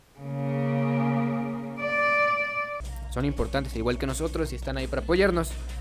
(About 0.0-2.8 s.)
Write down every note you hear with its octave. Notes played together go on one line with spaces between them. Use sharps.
C#3 A#3
D5